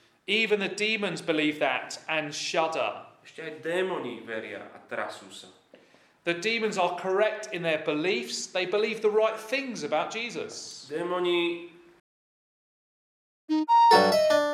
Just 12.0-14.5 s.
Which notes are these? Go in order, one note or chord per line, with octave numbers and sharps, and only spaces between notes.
D#4
A#5
G2 F#3 A4
D#5 E5
D4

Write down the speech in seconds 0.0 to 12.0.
Even the demons believe that and shudder. Ešte aj démoni veria a trasú sa. The demons are correct in their beliefs. They believe the right things about Jesus. Démoni